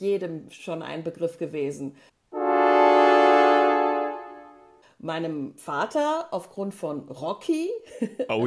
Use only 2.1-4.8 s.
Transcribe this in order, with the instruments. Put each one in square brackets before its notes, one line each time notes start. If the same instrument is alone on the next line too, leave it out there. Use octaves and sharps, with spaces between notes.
[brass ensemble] D4 F4 F#4 G#4 A4